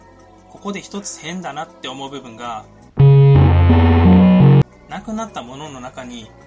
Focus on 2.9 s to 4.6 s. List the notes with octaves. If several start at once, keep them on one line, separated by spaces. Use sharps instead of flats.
C#3
F2
B3
F#3
C#3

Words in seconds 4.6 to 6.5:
亡くなったものの中に